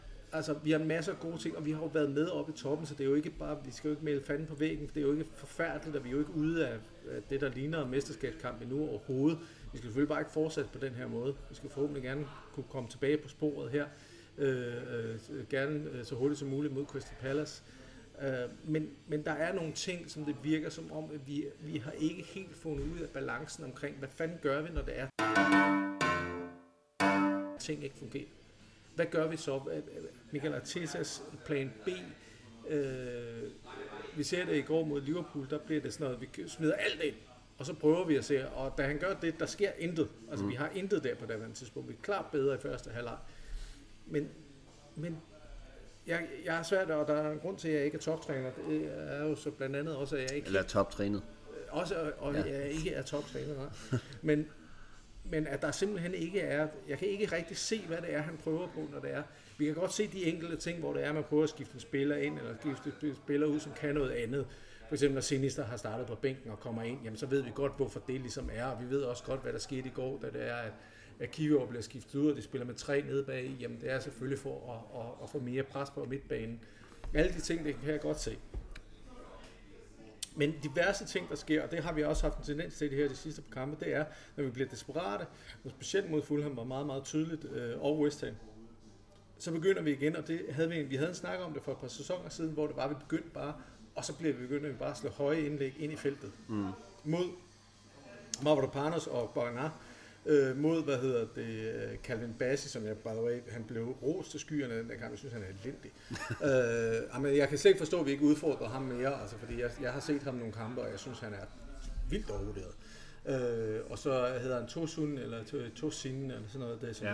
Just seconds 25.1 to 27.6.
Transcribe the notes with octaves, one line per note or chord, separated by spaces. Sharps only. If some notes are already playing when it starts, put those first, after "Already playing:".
A2
G2
G2
F2
G2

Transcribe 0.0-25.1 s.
altså, vi har masser af gode ting, og vi har jo været med oppe i toppen, så det er jo ikke bare, vi skal jo ikke melde fanden på væggen, for det er jo ikke forfærdeligt, og vi er jo ikke ude af det, der ligner en mesterskabskamp endnu overhovedet. Vi skal selvfølgelig bare ikke fortsætte på den her måde. Vi skal forhåbentlig gerne kunne komme tilbage på sporet her, øh, øh, gerne øh, så hurtigt som muligt mod Crystal Palace. Øh, men, men der er nogle ting, som det virker som om, at vi, vi har ikke helt fundet ud af balancen omkring, hvad fanden gør vi, når det er,